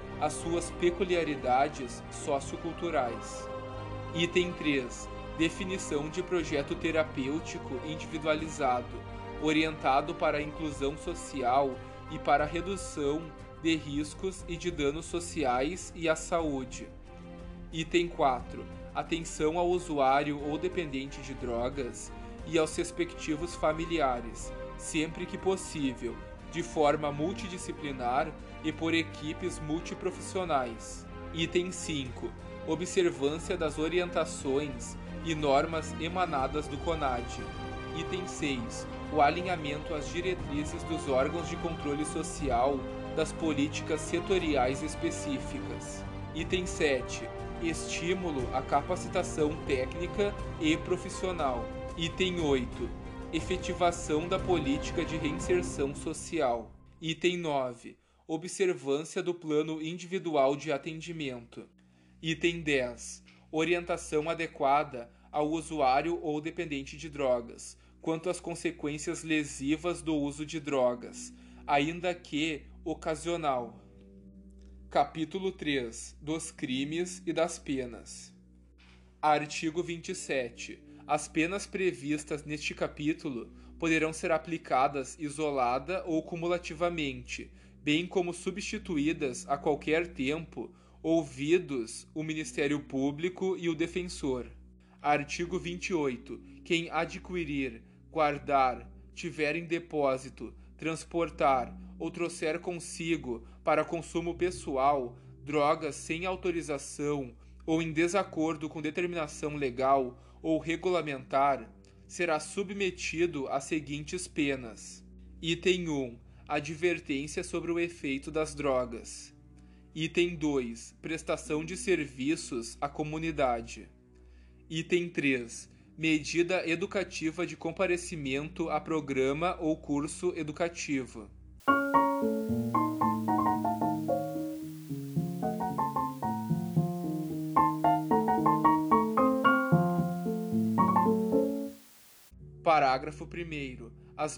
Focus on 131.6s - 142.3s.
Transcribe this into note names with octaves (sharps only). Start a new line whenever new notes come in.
C#4 C#6 F6
C#4 A#5 C#6
A3
A#2
D#4 A5 C6
A2 A5 C6
D#4 F#5 A#5
C6
F#5 A#5
A2
F5 A5
D#3 F5 A5
D#3 C#5 F5
D#4
D#3
C#3
F3
A3 D#5 F#5
F#5 A#5
C#3
A5 C6
C4 A5 C6
A2 F#5 A#5
F3
F3
D#3
D#3
D#3 A5 C6
D#3 F5 A5
A3 F#5 A#5
F#5 A#5
D#3
A5 C6
D#4 A#5 C#6
A3 A#5 C#6
C4 C6 D#6
C4 C#6 F6
F3
F3
A3
A2
F#3 A#5 C#6
C#6
A5 C6
A3
C#4 A4 C5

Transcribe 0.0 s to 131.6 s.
as suas peculiaridades socioculturais. Item 3. Definição de projeto terapêutico individualizado, orientado para a inclusão social e para a redução de riscos e de danos sociais e à saúde. Item 4. Atenção ao usuário ou dependente de drogas e aos respectivos familiares, sempre que possível, de forma multidisciplinar e por equipes multiprofissionais. Item 5. Observância das orientações e normas emanadas do CONAD. Item 6. O alinhamento às diretrizes dos órgãos de controle social das políticas setoriais específicas. Item 7. Estímulo à capacitação técnica e profissional. Item 8 efetivação da política de reinserção social. Item 9. Observância do plano individual de atendimento. Item 10. Orientação adequada ao usuário ou dependente de drogas, quanto às consequências lesivas do uso de drogas, ainda que ocasional. Capítulo 3 dos crimes e das penas. Artigo 27 as penas previstas neste capítulo poderão ser aplicadas isolada ou cumulativamente, bem como substituídas a qualquer tempo, ouvidos o Ministério Público e o defensor. Artigo 28. Quem adquirir, guardar, tiver em depósito, transportar ou trouxer consigo para consumo pessoal drogas sem autorização ou em desacordo com determinação legal ou regulamentar, será submetido às seguintes penas: Item 1. Advertência sobre o efeito das drogas. Item 2. Prestação de serviços à comunidade. Item 3. Medida educativa de comparecimento a programa ou curso educativo.